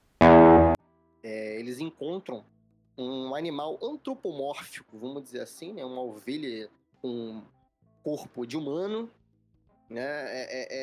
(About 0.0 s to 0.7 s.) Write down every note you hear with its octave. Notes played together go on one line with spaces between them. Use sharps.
E2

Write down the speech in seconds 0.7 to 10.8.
é, eles encontram um animal antropomórfico, vamos dizer assim, né, uma ovelha com corpo de humano, né, é, é,